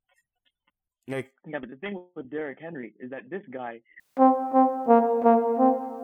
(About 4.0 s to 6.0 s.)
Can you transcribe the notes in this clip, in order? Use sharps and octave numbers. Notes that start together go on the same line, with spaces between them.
C4
C4
A#3
A#3
C4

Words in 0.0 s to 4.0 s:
like, yeah, but the thing with Derrick Henry is that this guy